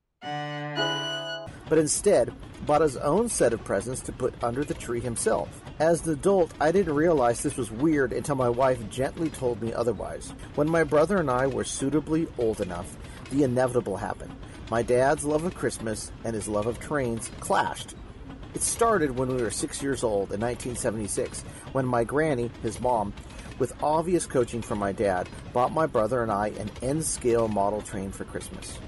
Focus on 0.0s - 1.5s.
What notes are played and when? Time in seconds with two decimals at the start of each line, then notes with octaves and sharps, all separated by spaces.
0.22 D3 F#5
0.76 E4 G#4 C5 F#6